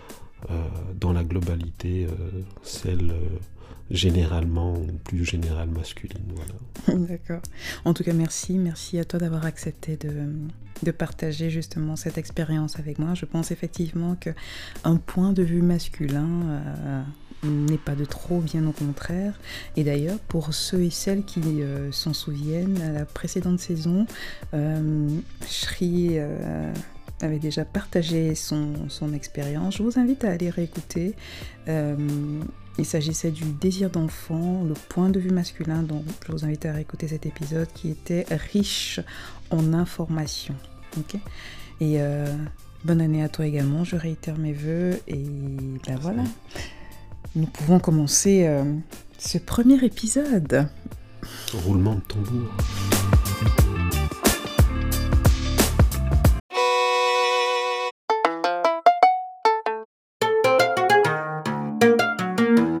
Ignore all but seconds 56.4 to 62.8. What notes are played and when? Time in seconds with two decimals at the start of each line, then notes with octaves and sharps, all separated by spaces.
56.52 F#4 B4
58.10 A4
58.25 E3
58.44 F3
58.64 E4
58.86 F5
59.03 F#5
59.45 A4
59.66 A3
60.22 A4
60.44 C4
60.60 F5
60.77 F#4
60.90 G#4
61.05 D#3
61.46 D2
61.81 A#3
61.99 F5
62.19 F#3
62.38 A#3
62.57 E2